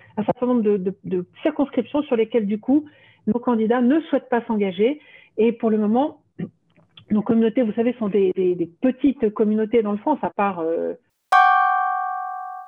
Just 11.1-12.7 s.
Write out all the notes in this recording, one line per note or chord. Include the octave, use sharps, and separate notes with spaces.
F#5 G5 C#6 D6 G6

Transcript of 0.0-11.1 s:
un certain nombre de, de, de circonscriptions sur lesquelles, du coup, nos candidats ne souhaitent pas s'engager. Et pour le moment, nos communautés, vous savez, sont des, petites communautés dans le France, à part euh,